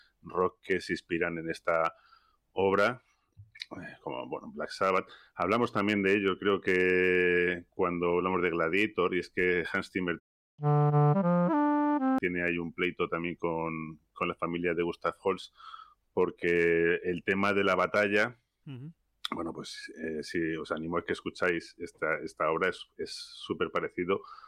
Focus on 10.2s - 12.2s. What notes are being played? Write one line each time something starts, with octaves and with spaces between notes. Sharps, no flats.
D3
D3
G3
F3
E4
D4
C4